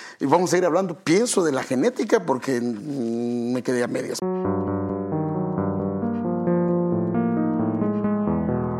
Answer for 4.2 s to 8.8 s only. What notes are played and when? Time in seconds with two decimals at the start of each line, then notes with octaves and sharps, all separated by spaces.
4.22 F#3
4.45 G2
4.67 G2
4.89 G2
5.12 D#3
5.34 F#3
5.58 G2
5.79 G2
6.02 A#3
6.24 F3
6.47 F3
6.69 F3
6.92 A2
7.14 A#3
7.37 D#4
7.59 A2
7.81 G#3
8.04 G#3
8.27 E2
8.48 B2